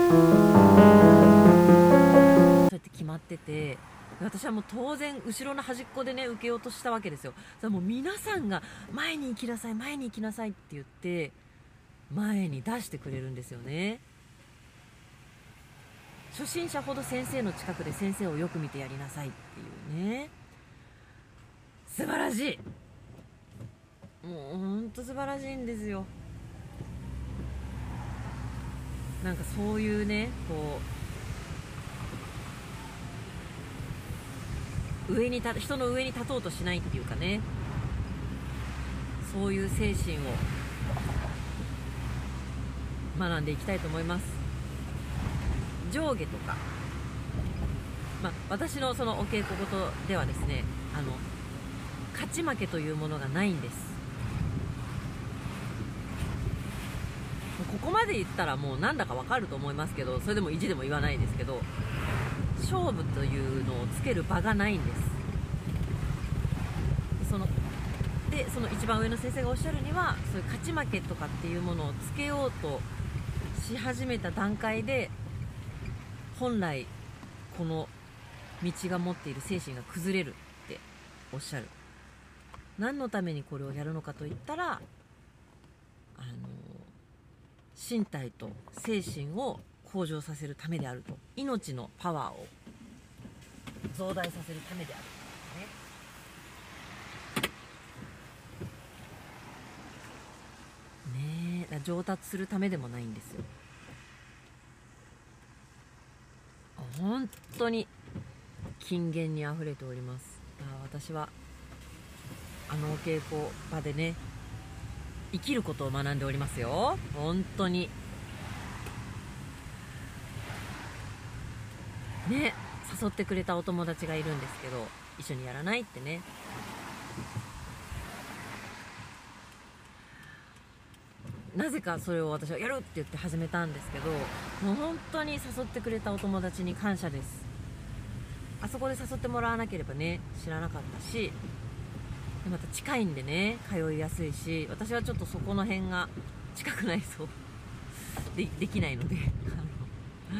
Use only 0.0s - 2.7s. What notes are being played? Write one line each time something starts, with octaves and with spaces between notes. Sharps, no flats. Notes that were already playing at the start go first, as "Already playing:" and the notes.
Already playing: F4
E3
G#3
G2
G#3
E3
G#3
F3
F3
C#4
C#4
F3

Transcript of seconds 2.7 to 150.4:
そうやって決まってて私はもう当然後ろの端っこでね受けようとしたわけですよ。それもう皆さんが前に行きなさい前に行きなさいって言って前に出してくれるんですよね。初心者ほど先生の近くで先生をよく見てやりなさいっていうね。素晴らしい。もうほんと素晴らしいんですよ。なんかそういうねこう上に立人の上に立とうとしないっていうかね。そういう精神を学んでいきたいと思います。上下とか、まあ、私のそのお稽古事ではですねあの勝ち負けというものがないんです。ここまで言ったらもうなんだかわかると思いますけどそれでも意地でも言わないですけど。勝負というのをつける場がないんです。そのでその一番上の先生がおっしゃるにはそういう勝ち負けとかっていうものをつけようとし始めた段階で本来この道が持っている精神が崩れるっておっしゃる。何のためにこれをやるのかといったらあの身体と精神を向上させるためであると。命のパワーを。増大させるためである。ね。ねえ。上達するためでもないんですよ。本当に金言にあふれております。あ私はあのお稽古場でね生きることを学んでおりますよ。本当に。ね誘ってくれたお友達がいるんですけど一緒にやらないってね。なぜかそれを私はやるって言って始めたんですけどもう本当に誘ってくれたお友達に感謝です。あそこで誘ってもらわなければね知らなかったしでまた近いんでね通いやすいし私はちょっとそこの辺が近くないそうでできないので。